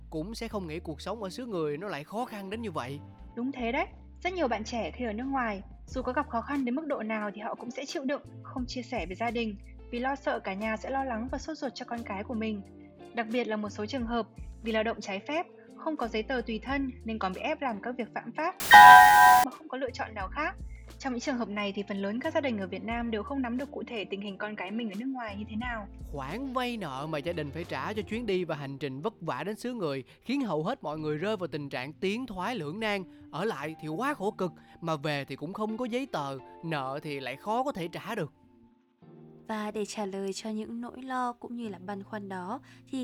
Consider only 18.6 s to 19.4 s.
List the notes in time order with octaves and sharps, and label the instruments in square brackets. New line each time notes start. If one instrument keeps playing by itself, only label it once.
[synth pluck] F#5 G#5 B5 G6 A#6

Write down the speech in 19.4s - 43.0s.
mà không có lựa chọn nào khác. Trong những trường hợp này thì phần lớn các gia đình ở Việt Nam đều không nắm được cụ thể tình hình con cái mình ở nước ngoài như thế nào. Khoản vay nợ mà gia đình phải trả cho chuyến đi và hành trình vất vả đến xứ người khiến hầu hết mọi người rơi vào tình trạng tiến thoái lưỡng nan. Ở lại thì quá khổ cực, mà về thì cũng không có giấy tờ, nợ thì lại khó có thể trả được. Và để trả lời cho những nỗi lo cũng như là băn khoăn đó thì